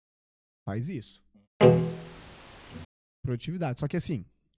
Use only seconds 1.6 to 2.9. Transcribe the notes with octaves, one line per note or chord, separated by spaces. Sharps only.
E2 B2 G#3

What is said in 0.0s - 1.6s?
Faz isso.